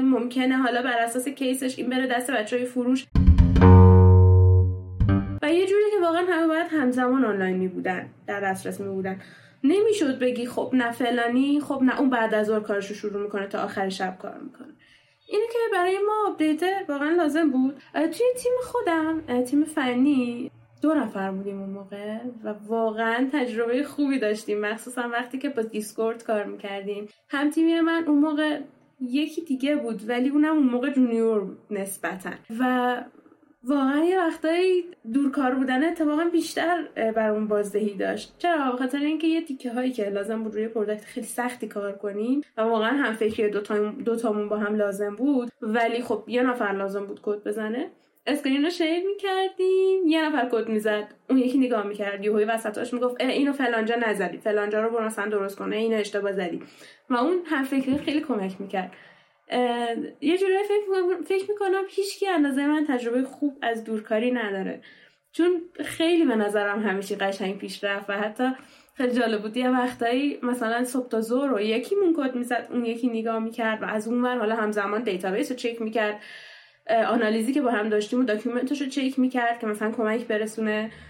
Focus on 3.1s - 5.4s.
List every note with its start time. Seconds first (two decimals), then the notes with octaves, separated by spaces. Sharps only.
3.15 F2
3.27 E2
3.38 F2
3.56 F2
3.61 F#2
5.00 G#2
5.08 G2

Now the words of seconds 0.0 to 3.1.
ممکنه حالا بر اساس case ش این بره دست بچه فروش.